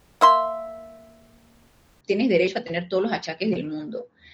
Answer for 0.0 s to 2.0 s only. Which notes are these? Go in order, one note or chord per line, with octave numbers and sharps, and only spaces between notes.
A#3 E5 C6